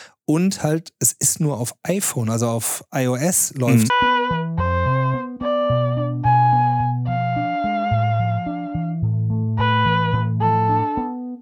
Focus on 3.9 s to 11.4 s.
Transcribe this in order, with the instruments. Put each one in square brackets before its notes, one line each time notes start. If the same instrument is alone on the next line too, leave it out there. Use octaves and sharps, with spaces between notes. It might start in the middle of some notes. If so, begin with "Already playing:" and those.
Already playing: [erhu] B4
[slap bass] B3
E3
[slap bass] F2 [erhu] C5
[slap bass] C3
B3
[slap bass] B3 [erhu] D5
[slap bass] B2
D4
[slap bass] B2 [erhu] G#5
[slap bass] B3
B2
[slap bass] F3 [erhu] F5
[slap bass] D4
G#3
A2
F3
D4
E3
A2
A3
[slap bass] A2 [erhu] B4
[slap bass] E3
A2
[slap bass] F3 [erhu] A4
[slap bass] D4
B3